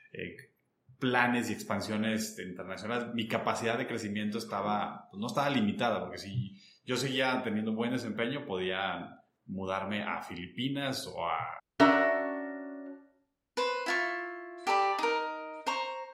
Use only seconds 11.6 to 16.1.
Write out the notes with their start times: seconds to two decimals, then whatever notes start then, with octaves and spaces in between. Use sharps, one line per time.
11.80 C#4 D4 F#4 A#4 E5
13.57 B4 C5
13.86 E4 F4 C#6
14.67 G4 A4 D5 B5
14.99 D#4 A#4
15.67 C5 A#5 C#6